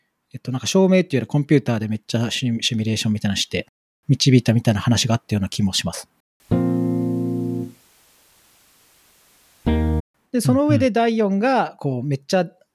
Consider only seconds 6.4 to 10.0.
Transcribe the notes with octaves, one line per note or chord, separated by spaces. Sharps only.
A#2 F3 C4
D#2 D#3 A#3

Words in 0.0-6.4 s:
えっとなんか証明っていうよりコンピューターでめっちゃシミュレーションみたいなのして導いたみたいな話があったような気もします。